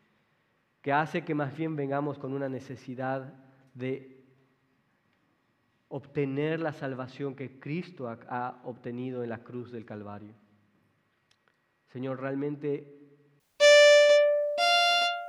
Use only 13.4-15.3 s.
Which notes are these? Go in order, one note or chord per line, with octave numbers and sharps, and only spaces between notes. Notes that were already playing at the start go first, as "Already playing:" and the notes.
D5
F5